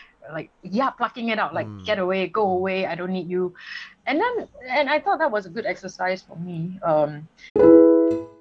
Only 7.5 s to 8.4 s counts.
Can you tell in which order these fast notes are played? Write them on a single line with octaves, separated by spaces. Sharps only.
G#4 B4 E4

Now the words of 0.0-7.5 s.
like yeah, plucking it out, like Mm. get away, go away, I don't need you. And then and I thought that was a good exercise for me. Um,